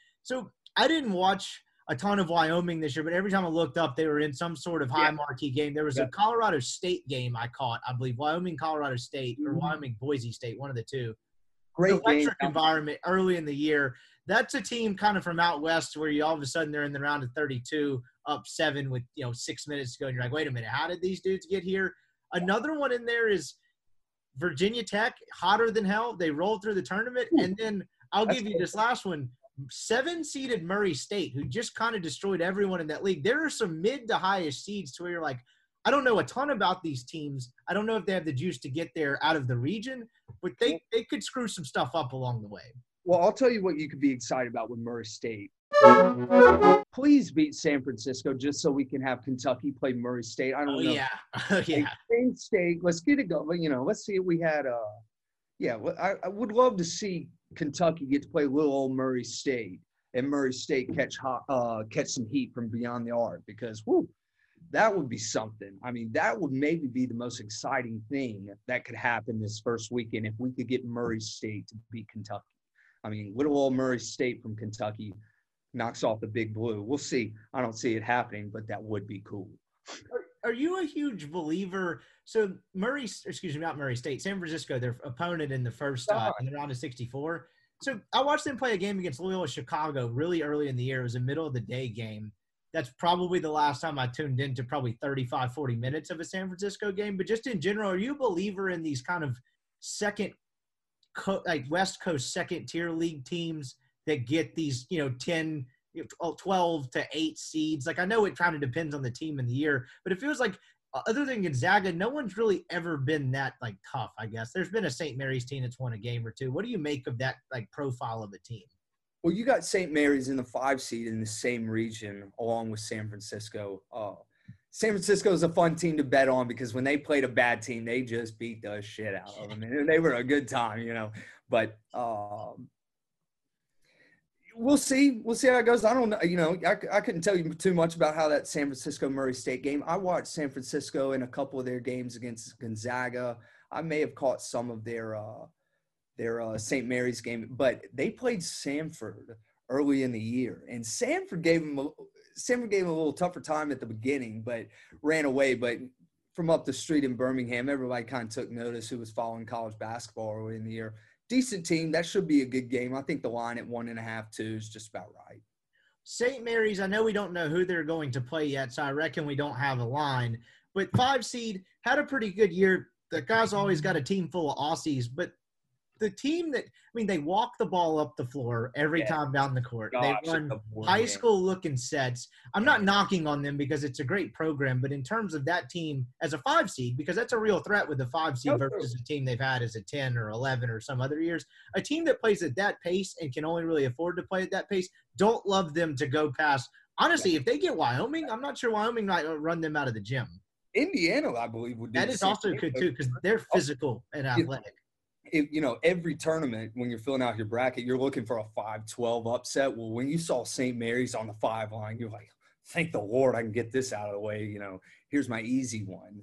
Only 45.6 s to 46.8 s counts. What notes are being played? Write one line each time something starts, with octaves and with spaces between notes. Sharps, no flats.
D5
B2 A4 C#5
F#3 B3
B2
F#3 B3
B4
E2 F#4 A4
D3 F#3 G#4